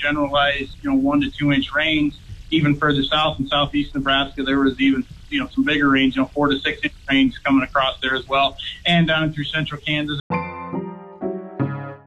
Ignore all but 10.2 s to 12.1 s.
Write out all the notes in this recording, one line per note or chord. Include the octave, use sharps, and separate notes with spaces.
F2 B4 A5 C6 C7 D7
F3 G3 A#5
F#3 G3 E4 F#4
G#2 C#3